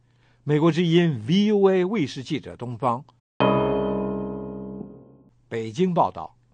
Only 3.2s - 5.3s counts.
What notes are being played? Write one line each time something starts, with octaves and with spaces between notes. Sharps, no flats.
C2 C#3 D#5